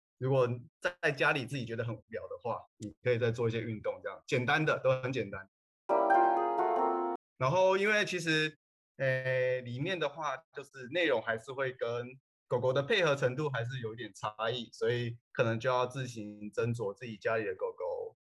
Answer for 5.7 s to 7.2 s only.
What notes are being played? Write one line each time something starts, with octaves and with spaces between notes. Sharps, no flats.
G3 A#3 C#4 E4
F4 G5
G#5
G#4
A3 F4 F#4
A#3 C4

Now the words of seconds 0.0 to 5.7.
如果在家里自己觉得很无聊的话，你可以再做一些运动，这样简单的都很简单。